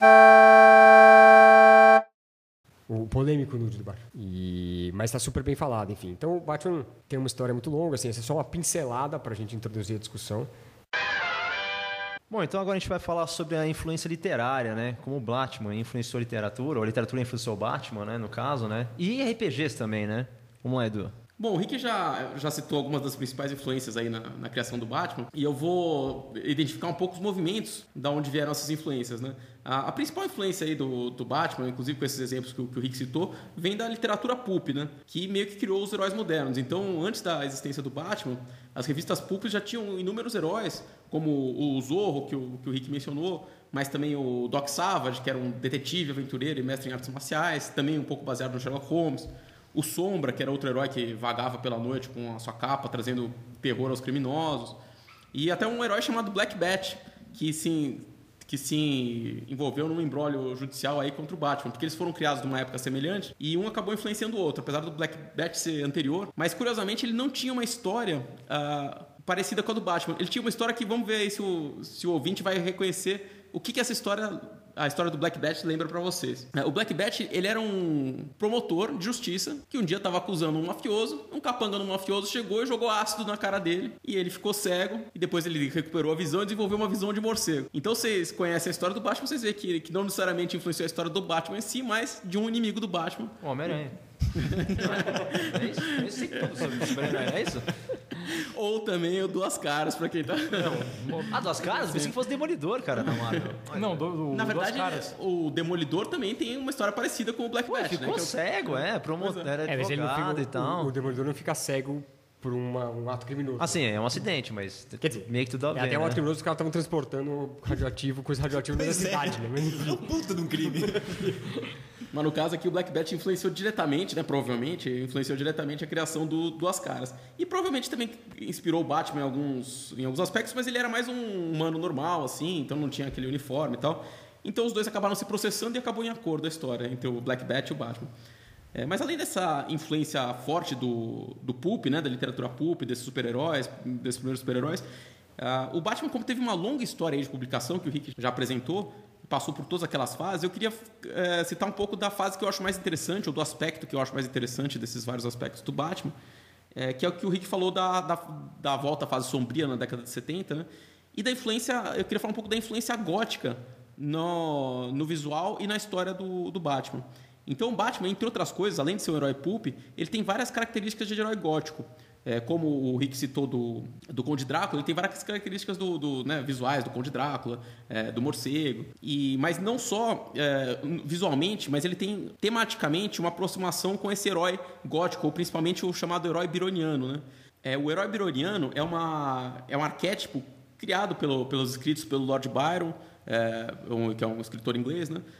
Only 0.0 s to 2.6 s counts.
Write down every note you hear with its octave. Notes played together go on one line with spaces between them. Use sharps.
A3 G5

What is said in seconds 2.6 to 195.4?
o polêmico nude do Batman. E, mas está super bem falado, enfim. Então o Batman tem uma história muito longa, assim, essa é só uma pincelada para a gente introduzir a discussão. Bom, então agora a gente vai falar sobre a influência literária, né? Como o Batman influenciou a literatura, ou a literatura influenciou o Batman, né? No caso, né? E RPGs também, né? Vamos lá, Edu. Bom, o Rick já, já citou algumas das principais influências aí na, na, criação do Batman, e eu vou identificar um pouco os movimentos da onde vieram essas influências, né? A, a principal influência aí do, do, Batman, inclusive com esses exemplos que, que o Rick citou, vem da literatura pulp, né? Que meio que criou os heróis modernos. Então, antes da existência do Batman, as revistas pulp já tinham inúmeros heróis, como o Zorro, que o, que o Rick mencionou, mas também o Doc Savage, que era um detetive, aventureiro e mestre em artes marciais, também um pouco baseado no Sherlock Holmes. O Sombra, que era outro herói que vagava pela noite com a sua capa, trazendo terror aos criminosos. E até um herói chamado Black Bat, que se, que se envolveu num embrólio judicial aí contra o Batman, porque eles foram criados numa época semelhante e um acabou influenciando o outro, apesar do Black Bat ser anterior. Mas curiosamente ele não tinha uma história uh, parecida com a do Batman. Ele tinha uma história que, vamos ver aí se o, se o ouvinte vai reconhecer o que, que essa história a história do Black Bat lembra para vocês. É, o Black Bat, ele era um promotor de justiça que um dia estava acusando um mafioso, um capanga do mafioso chegou e jogou ácido na cara dele e ele ficou cego e depois ele recuperou a visão e desenvolveu uma visão de morcego. Então vocês conhecem a história do Batman, vocês veem que, que não necessariamente influenciou a história do Batman em si, mas de um inimigo do Batman. O Homem-Aranha. É isso? É isso? É isso? Ou também o Duas Caras, pra quem tá. Não. Ah, Duas Caras? Pensei que fosse Demolidor, cara, da Marvel. Não, do, do, Na verdade, o Demolidor também tem uma história parecida com o Black Bat. Ficou né? cego, é. Promotor, era é, advogado e tal. O, o Demolidor não fica cego por uma, um ato criminoso. Assim, é um acidente, mas Quer dizer, meio que tudo a é, ver. É, até um ato né? criminoso os caras estavam transportando radioativo, coisa radioativa na cidade, né? Mas, é um puta de um crime. Mas no caso aqui o Black Bat influenciou diretamente, né? Provavelmente, influenciou diretamente a criação do Duas Caras. E provavelmente também inspirou o Batman em alguns, em alguns aspectos, mas ele era mais um humano normal, assim, então não tinha aquele uniforme e tal. Então os dois acabaram se processando e acabou em acordo a história entre o Black Bat e o Batman. É, mas além dessa influência forte do, do pulp, né, da literatura pulp, desses super-heróis, desses primeiros super-heróis, uh, o Batman, como teve uma longa história de publicação que o Rick já apresentou, passou por todas aquelas fases, eu queria é, citar um pouco da fase que eu acho mais interessante, ou do aspecto que eu acho mais interessante desses vários aspectos do Batman, é, que é o que o Rick falou da, da, da volta à fase sombria na década de 70, né? E da influência, eu queria falar um pouco da influência gótica no, no visual e na história do, do Batman. Então o Batman, entre outras coisas, além de ser um herói pulp, ele tem várias características de herói gótico. É, como o Rick citou do, do Conde Drácula, ele tem várias características do, do né, visuais do Conde Drácula, é, do morcego. E, mas não só é, visualmente, mas ele tem tematicamente uma aproximação com esse herói gótico, ou principalmente o chamado herói bironiano. Né? É, o herói bironiano é, uma, é um arquétipo criado pelo, pelos escritos pelo Lord Byron, é, um, que é um escritor inglês, né?